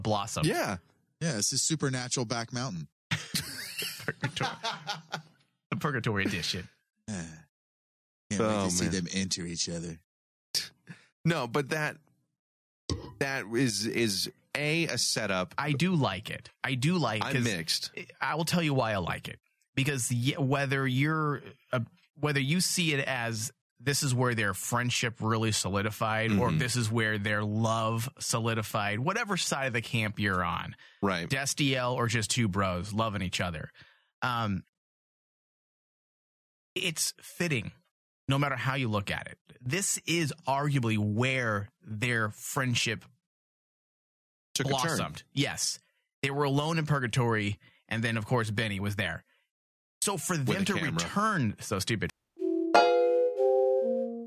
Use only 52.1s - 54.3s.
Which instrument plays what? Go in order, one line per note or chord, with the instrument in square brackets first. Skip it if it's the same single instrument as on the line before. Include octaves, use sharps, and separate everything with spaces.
[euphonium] E4 [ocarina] F#4
[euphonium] F4 [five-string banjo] G#4 F5 [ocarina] B4
[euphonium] G4 [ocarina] C5
[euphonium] A#3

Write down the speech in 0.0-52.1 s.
blossomed. yeah. Yeah, it's his supernatural back mountain. The Purgatory Edition. Can't wait Oh, to see man. them enter each other. No, but that that is is a a setup. I do like it. I do like. I'm 'cause mixed. I will tell you why I like it because whether you're uh, whether you see it as this is where their friendship really solidified, or Mhm. this is where their love solidified, whatever side of the camp you're on, Right. Destiel or just two bros loving each other, um, it's fitting. No matter how you look at it, this is arguably where their friendship Took a turn. blossomed. Yes. They were alone in purgatory, and then of course Benny was there. So for them to camera. return, so stupid,